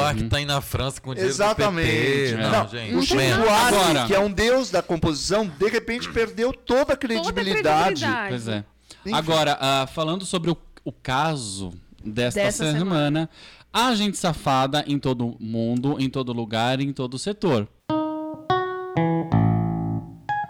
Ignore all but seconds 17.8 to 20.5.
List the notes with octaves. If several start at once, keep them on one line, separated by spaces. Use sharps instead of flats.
D#4
F#4
E3
A1
G#5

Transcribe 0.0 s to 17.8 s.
Buarque tá aí na França com o dinheiro Exatamente. do PT. Não, Não, gente. o Chico. Buarque, Agora- que é um deus da composição, de repente perdeu toda a credibilidade. credibilidade. Pois é. Enfim. Agora, ah, falando sobre o, o caso desta Dessa semana, há gente safada em todo mundo, em todo lugar, em todo setor.